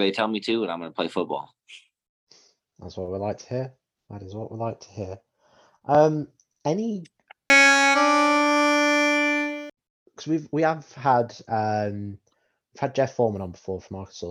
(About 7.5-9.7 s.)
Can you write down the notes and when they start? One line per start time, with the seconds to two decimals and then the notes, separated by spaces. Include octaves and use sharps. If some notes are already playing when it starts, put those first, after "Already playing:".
Already playing: C#4
7.95 D4